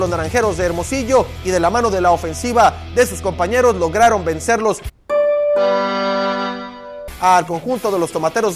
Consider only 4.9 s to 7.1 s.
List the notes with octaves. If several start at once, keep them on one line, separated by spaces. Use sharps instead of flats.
D5
G3 B3 B4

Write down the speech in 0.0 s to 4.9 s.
los Naranjeros de Hermosillo y de la mano de la ofensiva de sus compañeros lograron vencerlos